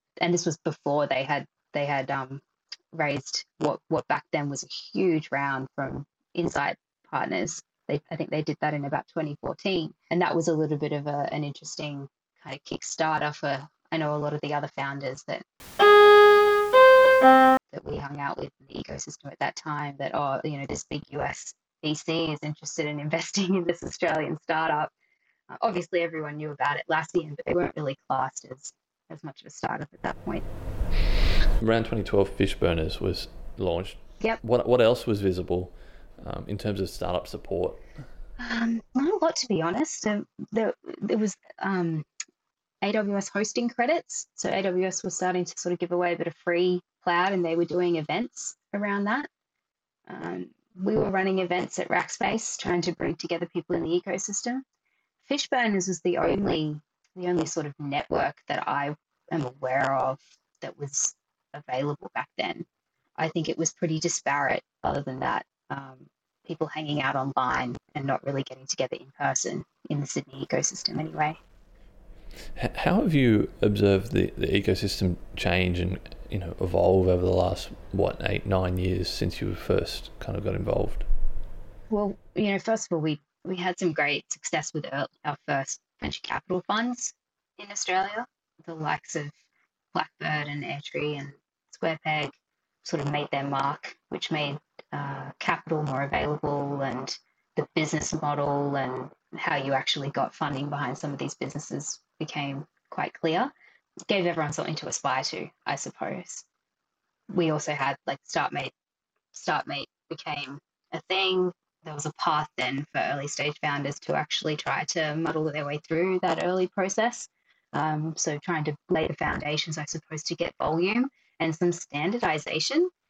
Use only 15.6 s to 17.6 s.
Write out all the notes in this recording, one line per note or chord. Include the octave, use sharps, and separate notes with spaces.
G#4
C5
C4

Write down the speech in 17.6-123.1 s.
that we hung out with in the ecosystem at that time. That oh, you know, this big US VC is interested in investing in this Australian startup. Uh, obviously, everyone knew about Atlassian, but they weren't really classed as as much of a startup at that point. Around 2012, Fishburners was launched. Yep. What what else was visible um, in terms of startup support? Um, not a lot, to be honest. Um, there, there was um, AWS hosting credits. So AWS was starting to sort of give away a bit of free cloud, and they were doing events around that. Um, we were running events at Rackspace, trying to bring together people in the ecosystem. Fishburners was the only the only sort of network that I am aware of that was available back then. I think it was pretty disparate. Other than that, um, people hanging out online and not really getting together in person in the Sydney ecosystem, anyway. How have you observed the, the ecosystem change and you know evolve over the last what eight nine years since you first kind of got involved? Well, you know, first of all, we we had some great success with our, first venture capital funds in Australia, the likes of Blackbird and Airtree and SquarePeg sort of made their mark, which made uh, capital more available and the business model and how you actually got funding behind some of these businesses became quite clear. Gave everyone something to aspire to, I suppose. We also had like StartMate. StartMate became a thing. There was a path then for early stage founders to actually try to muddle their way through that early process. Um, so trying to lay the foundations, I suppose, to get volume and some standardization